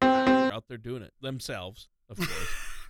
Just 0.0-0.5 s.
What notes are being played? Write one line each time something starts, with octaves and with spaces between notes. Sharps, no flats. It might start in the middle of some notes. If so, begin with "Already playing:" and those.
C4
C4